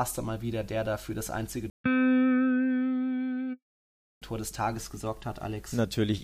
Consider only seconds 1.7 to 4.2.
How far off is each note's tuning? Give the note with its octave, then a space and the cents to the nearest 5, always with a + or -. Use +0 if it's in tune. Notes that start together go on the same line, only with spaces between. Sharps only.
C4 -35